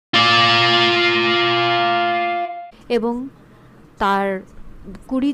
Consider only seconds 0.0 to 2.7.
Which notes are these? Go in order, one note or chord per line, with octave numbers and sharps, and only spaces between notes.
F4 D5